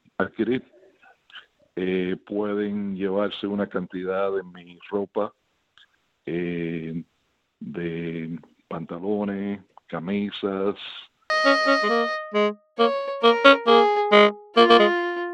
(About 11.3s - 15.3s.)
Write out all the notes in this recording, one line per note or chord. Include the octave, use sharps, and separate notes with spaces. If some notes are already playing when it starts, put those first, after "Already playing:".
Already playing: D#5
C#4
C#4
G#3
A#3
G#3
A#3 C#5
A#3 A#4
C#4
A#3 G#4
G#3
A#3 F4
A#3
G#3